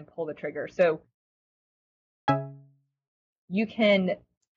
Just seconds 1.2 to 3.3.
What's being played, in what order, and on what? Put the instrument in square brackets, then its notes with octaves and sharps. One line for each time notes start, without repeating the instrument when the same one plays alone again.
[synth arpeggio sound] C#3 E5 G#5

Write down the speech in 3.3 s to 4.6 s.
you can